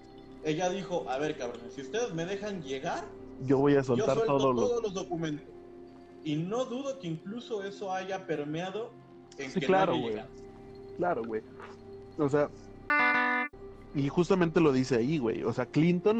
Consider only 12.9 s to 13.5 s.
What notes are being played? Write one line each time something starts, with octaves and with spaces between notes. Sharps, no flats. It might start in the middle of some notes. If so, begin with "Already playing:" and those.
Already playing: D4
B3
B3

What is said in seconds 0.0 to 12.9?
Ella dijo, a ver cabrón, si ustedes me dejan llegar, yo voy a soltar yo todos los documentos. Y no dudo que incluso eso haya permeado en que claro, güey. Claro, güey. O sea,